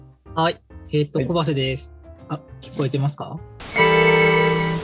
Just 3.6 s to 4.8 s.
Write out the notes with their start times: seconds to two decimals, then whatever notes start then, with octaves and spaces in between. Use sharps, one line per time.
3.76 E3 G3 A4 A#4 F5 B5 C#7